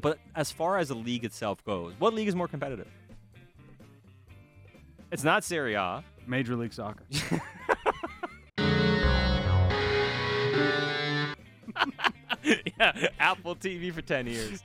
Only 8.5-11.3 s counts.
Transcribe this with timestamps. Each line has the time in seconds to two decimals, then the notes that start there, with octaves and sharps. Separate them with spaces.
8.58 F2 D3 F#3 G#3
9.03 C2 C5
9.45 F#2
9.71 B2 C#4 G#4
10.54 D3 D4 G4